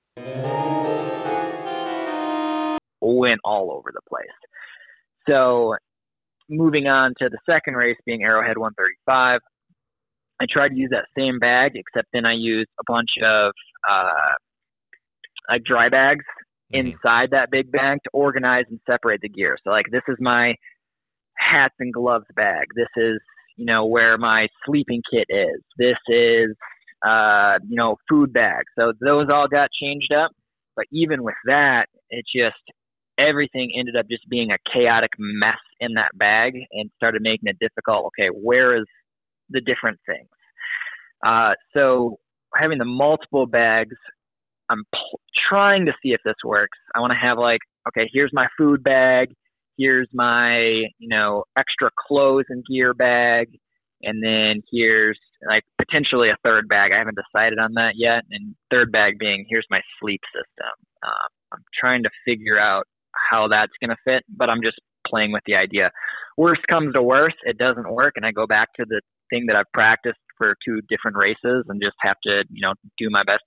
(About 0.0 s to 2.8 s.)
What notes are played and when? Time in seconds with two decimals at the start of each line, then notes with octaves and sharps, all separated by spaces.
0.17 B2
0.25 C3
0.35 C#3
0.44 D3 G#4 A#4
0.59 E3
0.64 D#3
0.84 F3 G4 A4
0.98 E3
1.05 F3
1.25 E3 F#4 G#4
1.65 F4 G4
1.85 E4 F#4
2.06 D#4 F4